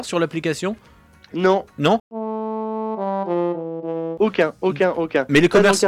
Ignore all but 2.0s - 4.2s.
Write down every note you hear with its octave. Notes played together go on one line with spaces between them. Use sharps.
A3
G3
F3
E3
E3